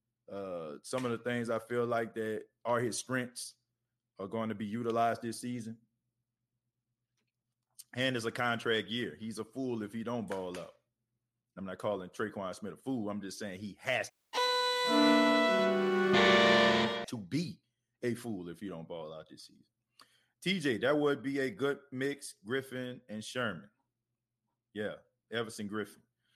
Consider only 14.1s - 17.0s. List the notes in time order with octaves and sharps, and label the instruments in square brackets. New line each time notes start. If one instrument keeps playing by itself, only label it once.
[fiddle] B4
[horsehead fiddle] A#3 D4 [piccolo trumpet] E5
[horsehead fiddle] G3 F#4
[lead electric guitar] A3 F4 [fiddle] A#4 [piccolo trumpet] D5